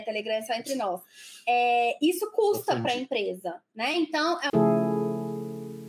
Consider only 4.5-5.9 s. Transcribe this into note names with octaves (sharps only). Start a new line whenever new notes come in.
C#3 F3 A3 E4 G#4 A4